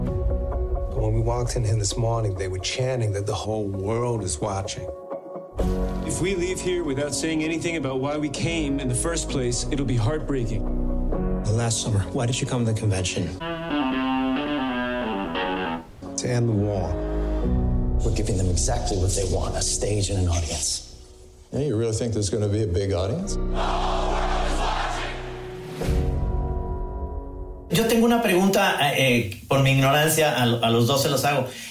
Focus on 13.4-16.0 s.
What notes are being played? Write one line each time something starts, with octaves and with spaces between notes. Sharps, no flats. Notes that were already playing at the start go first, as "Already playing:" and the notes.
Already playing: E3
D3
C3
C3
D3
D3
C3
B2
A2
G2
E2
F#2
F#2
F#2
E2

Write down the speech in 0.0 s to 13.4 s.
When we walked in here this morning, they were chanting that the whole world is watching. If we leave here without saying anything about why we came in the first place, it'll be heartbreaking. last summer, why did you come to the convention?